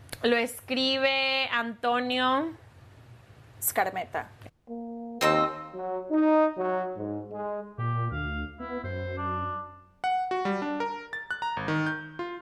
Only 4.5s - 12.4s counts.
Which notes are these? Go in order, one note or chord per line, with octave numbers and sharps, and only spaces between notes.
A#3
D#2 C4 D#5 E6
F#3
D#4
F#3
G#2
G#3
A#2 G4
D2 F5
B3 E4
F#2 C5
D4
F#5
F#4
G3
D4
A#4
A6
F#6
A#5
G#1
D#3
G6
F4